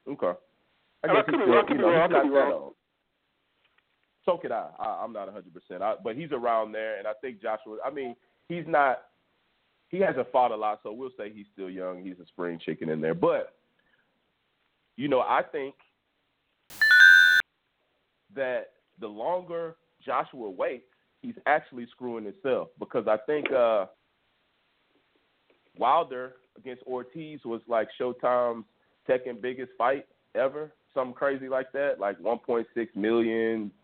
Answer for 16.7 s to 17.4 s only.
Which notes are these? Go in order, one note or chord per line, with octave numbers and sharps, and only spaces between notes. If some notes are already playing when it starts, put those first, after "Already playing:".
A6
F#6
G6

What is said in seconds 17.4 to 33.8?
that the longer Joshua waits, he's actually screwing himself because I think uh, Wilder against Ortiz was like Showtime's second biggest fight ever, something crazy like that, like 1.6 million